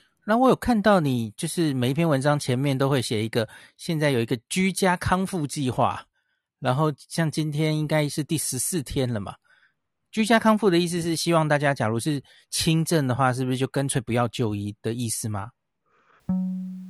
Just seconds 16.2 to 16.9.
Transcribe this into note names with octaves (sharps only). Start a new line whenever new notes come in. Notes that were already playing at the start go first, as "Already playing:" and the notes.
F#3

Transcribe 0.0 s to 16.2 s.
那我有看到你，就是每一篇文章前面都会写一个，现在有一个居家康复计划，然后像今天应该是第十四天了嘛。居家康复的意思是希望大家，假如是轻症的话，是不是就干脆不要就医的意思吗？